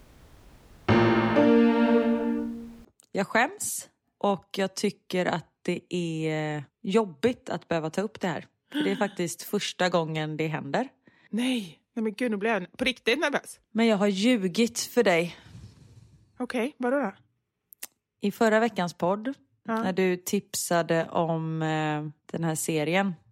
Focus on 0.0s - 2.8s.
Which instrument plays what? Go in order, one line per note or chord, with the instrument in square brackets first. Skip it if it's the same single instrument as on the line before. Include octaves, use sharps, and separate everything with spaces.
[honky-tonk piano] A1 A#2
[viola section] A#3 [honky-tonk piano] D4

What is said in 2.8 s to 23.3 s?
jag skäms och jag tycker att det är jobbigt att behöva ta upp det här. För det är faktiskt första gången det händer. Nej, nej men gud, nu blir jag på riktigt nervös. Men jag har ljugit för dig. Okej, vadå då? I förra veckans podd, Ja. när du tipsade om eh, den här serien.